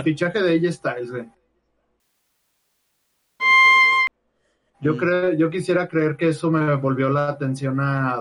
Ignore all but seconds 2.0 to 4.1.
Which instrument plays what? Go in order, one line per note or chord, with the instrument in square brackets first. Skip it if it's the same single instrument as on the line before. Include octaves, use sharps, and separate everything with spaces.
[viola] C6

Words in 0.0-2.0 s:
fichaje de AJ Styles, güey.